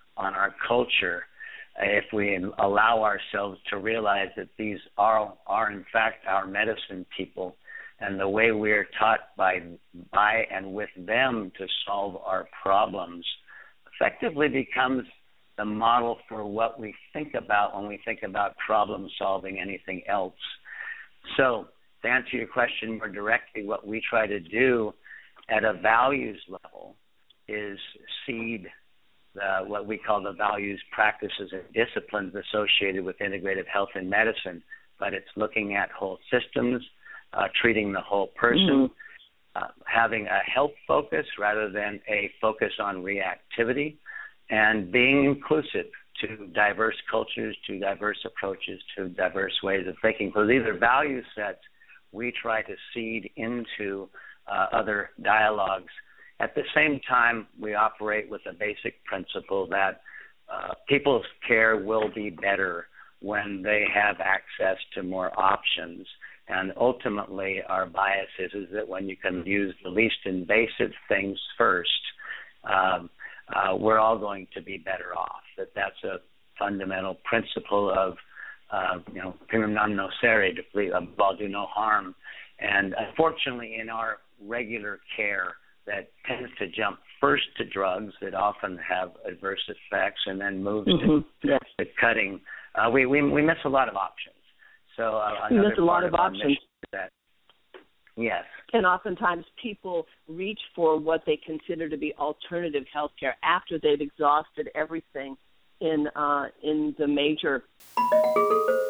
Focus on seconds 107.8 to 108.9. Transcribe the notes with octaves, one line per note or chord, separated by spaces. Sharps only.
B5
D#5
F#5
G#4
A4
C5